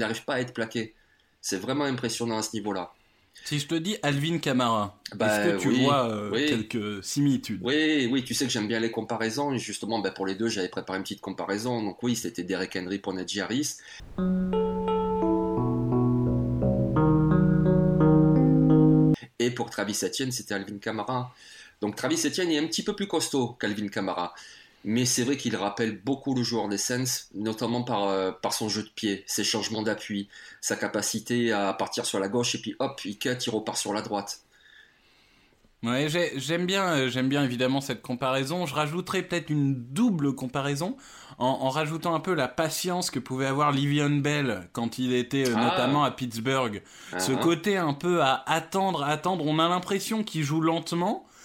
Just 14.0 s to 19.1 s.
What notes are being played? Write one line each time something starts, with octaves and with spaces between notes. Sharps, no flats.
F#3
A4
A4
E4
B2
B2
C2
C2
D#3
F#3
F#3
D#3
C4
D#3